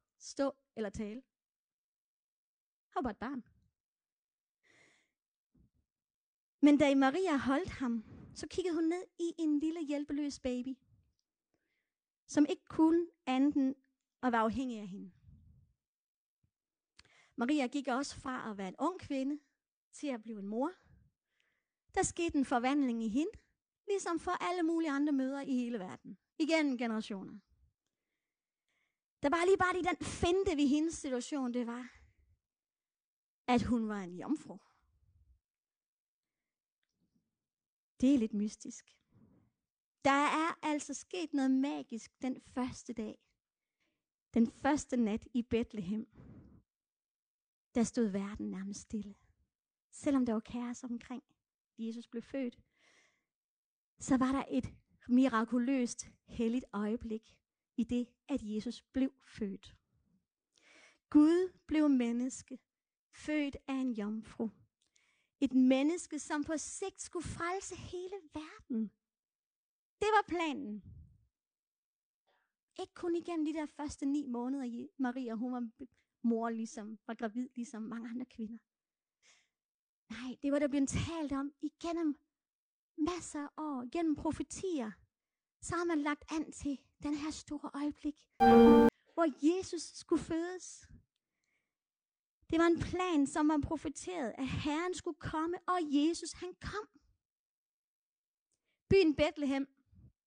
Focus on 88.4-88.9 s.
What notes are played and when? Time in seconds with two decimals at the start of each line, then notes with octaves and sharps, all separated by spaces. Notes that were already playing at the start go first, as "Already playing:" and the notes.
Already playing: A#3 G5
88.50 A#3
88.66 D4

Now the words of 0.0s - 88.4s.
stå eller tale. Han var bare et barn. Men da Maria holdt ham, så kiggede hun ned i en lille hjælpeløs baby, som ikke kunne anden og var afhængig af hende. Maria gik også fra at være en ung kvinde til at blive en mor. Der skete en forvandling i hende, ligesom for alle mulige andre møder i hele verden, Igen generationer. Der var lige bare lige den finte ved hendes situation, det var, at hun var en jomfru. Det er lidt mystisk. Der er altså sket noget magisk den første dag. Den første nat i Bethlehem. Der stod verden nærmest stille. Selvom der var kaos omkring, Jesus blev født, så var der et mirakuløst, helligt øjeblik i det, at Jesus blev født. Gud blev menneske, født af en jomfru. Et menneske, som på sigt skulle frelse hele verden. Det var planen. Ikke kun igennem de der første ni måneder, Maria, hun var mor ligesom, var gravid ligesom mange andre kvinder. Nej, det var der blevet talt om igennem masser af år, gennem profetier. Så har man lagt an til den her store øjeblik,